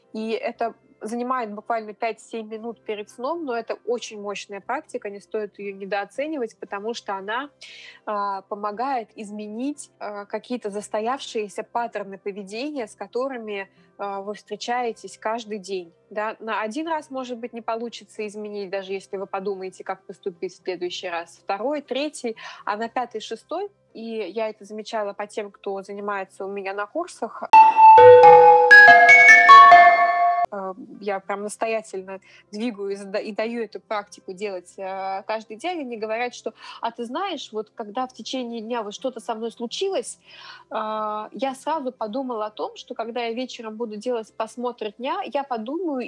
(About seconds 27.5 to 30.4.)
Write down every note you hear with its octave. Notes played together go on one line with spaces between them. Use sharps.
A5
B4
G#5
G#6
F5
C#7
A6
C#6
F5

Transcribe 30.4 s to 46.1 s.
Э, я прям настоятельно двигаю и даю эту практику делать э, каждый день. Они говорят, что, а ты знаешь, вот когда в течение дня вот что-то со мной случилось, э, я сразу подумала о том, что когда я вечером буду делать просмотр дня, я подумаю